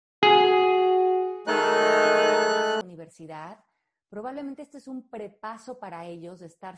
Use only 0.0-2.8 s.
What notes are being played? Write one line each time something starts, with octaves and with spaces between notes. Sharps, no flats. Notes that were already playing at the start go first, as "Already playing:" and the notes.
F#4 G#4
D#3 F#3 G#3 A3 D#4 F#6